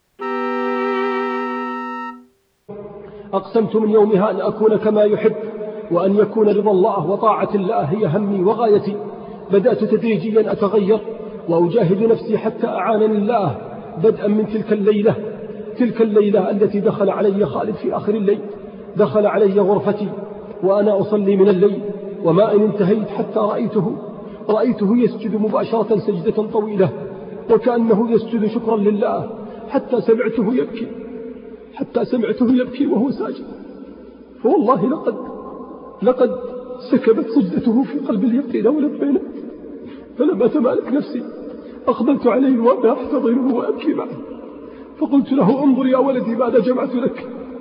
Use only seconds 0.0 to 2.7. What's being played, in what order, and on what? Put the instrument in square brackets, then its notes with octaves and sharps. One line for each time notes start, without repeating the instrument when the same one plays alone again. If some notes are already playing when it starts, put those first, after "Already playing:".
[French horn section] B3 [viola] G4 [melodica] A#5 E6